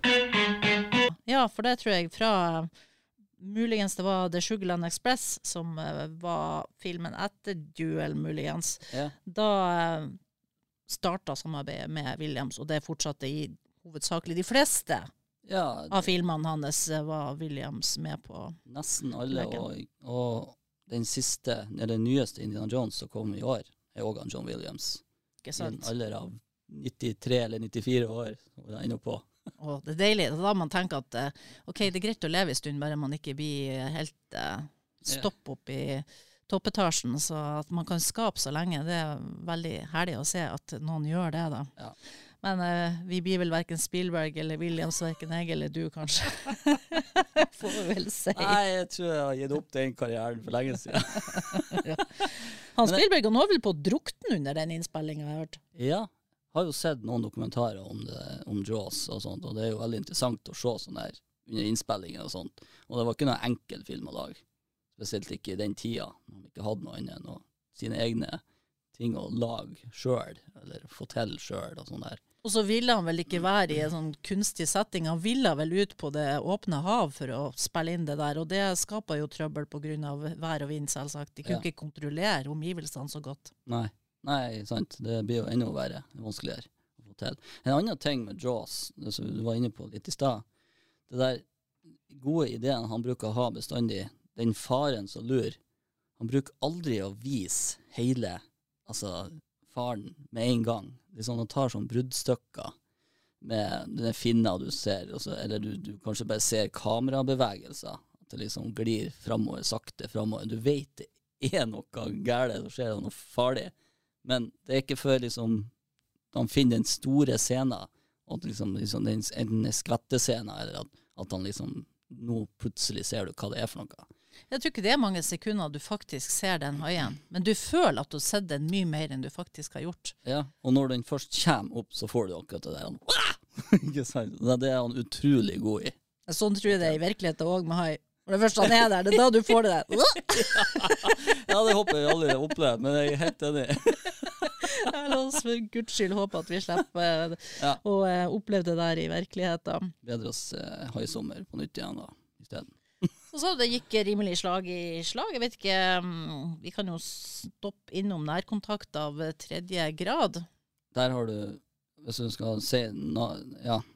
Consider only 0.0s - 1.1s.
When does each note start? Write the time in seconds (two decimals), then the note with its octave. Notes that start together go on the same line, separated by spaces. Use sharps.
0.05 B3
0.34 G#3
0.64 G#3
0.93 B3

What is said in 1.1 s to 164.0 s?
ja. for det tror jeg fra Muligens det var The Sugarland Express som eh, var filmen etter Duel, muligens. Ja. Da uh, starta samarbeidet med Williams, og det fortsatte i hovedsakelig de fleste Ja, av filmene hans eh, var Williams med på. nesten alle. Og, og den siste, eller den nyeste Indiana Jones som kom i år, er òg John Williams. Ikke sant? I en alder av 93 eller 94 år. Og ennå på. Og det er deilig. Det er da man tenker at eh, ok, det er greit å leve en stund, bare man ikke blir helt uh, stopp opp i toppetasjen. Så at man kan skape så lenge, det er veldig herlig å se at noen gjør det, da. Ja. Men uh, vi blir vel verken Spielberg eller Williams, verken jeg eller du, kanskje. Får vi vel si. Nei, jeg tror jeg har gitt opp den karrieren for lenge siden. Han Spielberg han var vel på drukten under den innspillinga, jeg har hørt. Ja, har jo sett noen dokumentarer om, det, om Jaws og sånt, og det er jo veldig interessant å se sånn der under innspillinger og sånt. Og det var ikke noen enkel film å lage, spesielt ikke i den tida, når man ikke hadde noe annet enn sine egne ting å lage sjøl, eller få til sjøl og sånn der. Og så ville han vel ikke være i en sånn kunstig setting, han ville vel ut på det åpne hav for å spille inn det der, og det skaper jo trøbbel pga. vær og vind, selvsagt. De kunne Ja. ikke kontrollere omgivelsene så godt. Nei, nei, sant. Det blir jo enda verre. Er vanskeligere å få til. En annen ting med Jaws, som du var inne på litt i stad, det der gode ideen han bruker å ha bestandig, den faren som lurer, han bruker aldri å vise hele altså, faren med en gang. Sånn Han tar sånn bruddstykker med den finna du ser, også, eller du, du kanskje bare ser kamerabevegelser. At det liksom glir framover, sakte framover. Du vet det er noe galt, så skjer det noe farlig. Men det er ikke før liksom han finner den store scenen, at liksom, liksom den, er skvettescenen eller at, at han liksom Nå plutselig ser du hva det er for noe. Jeg tror ikke det er mange sekunder du faktisk ser den haien, men du føler at du har sett den mye mer enn du faktisk har gjort. Ja, og når den først kommer opp, så får du akkurat det der. han, ikke sant? Det er han utrolig god i. Sånn tror jeg det er i virkeligheten òg med hai. Når det først han er der, det er da du får det der. Ja, det håper jeg aldri har opplevd, men jeg er helt enig. La oss for guds skyld håpe at vi slipper eh, Ja. å eh, oppleve det der i virkeligheten. Bedre oss eh, haisommer på nytt igjen da, isteden. Så sa du det gikk rimelig slag i slag. Jeg vet ikke, mm, vi kan jo stoppe innom nærkontakt av tredje grad. Der har du, hvis du skal si na, ja,